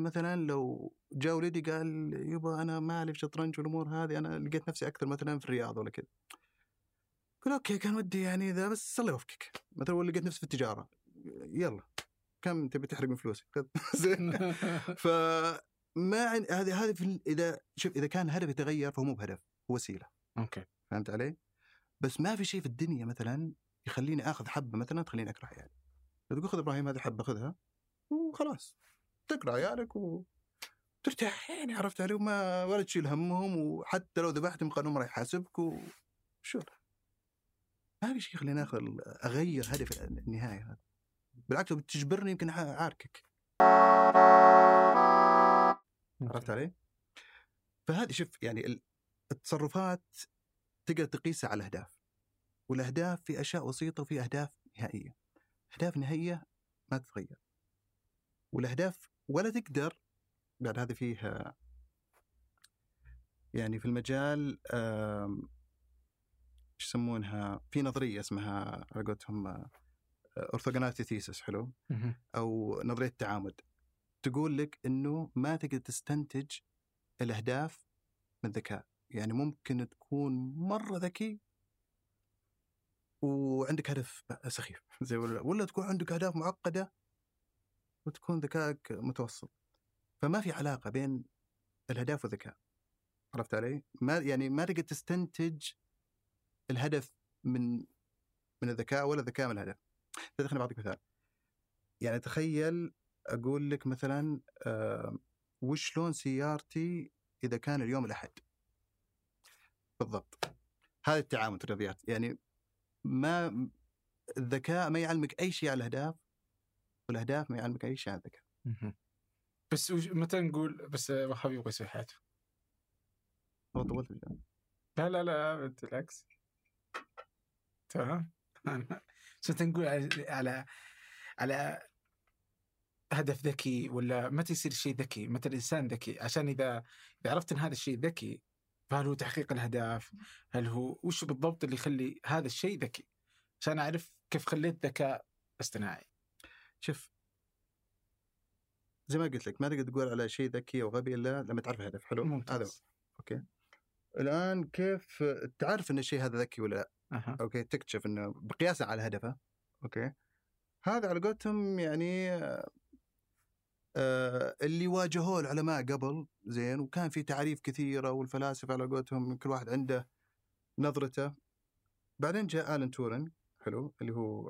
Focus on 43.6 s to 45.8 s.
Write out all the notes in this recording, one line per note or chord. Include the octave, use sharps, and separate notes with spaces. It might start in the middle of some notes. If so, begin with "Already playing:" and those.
Already playing: F#3 A3 C#4 F#4
F#3 A3 C#4 F#4
F#3 B3 E4 G4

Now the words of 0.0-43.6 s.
مثلا لو جاء ولدي قال يبا أنا ما أعرف شطرنج والأمور هذه أنا لقيت نفسي أكثر مثلا في الرياضه ولا كذا. قل أوكي كان ودي يعني ذا بس الله يوفقك. مثلا لقيت نفسي في التجارة. يلا كم تبي تحرق من فلوسي؟ زين فما عن- هذه هذه في إذا شوف إذا كان هدف يتغير فهو مو بهدف هو وسيلة أوكي فهمت علي؟ بس ما في شيء في الدنيا مثلا يخليني آخذ حبة مثلا تخليني أكره عيالي. لو تقول خذ إبراهيم هذه حبة خذها. وخلاص. تكره عيالك و ترتاح. يعني عرفت علي؟ وما ولا تشيل همهم. وحتى لو ذبحتهم قانون راح يحاسبك. وشو ما في شيء يخليني اخذ أغير هدف النهاية هذا بالعكس لو بتجبرني يمكن أعاركك.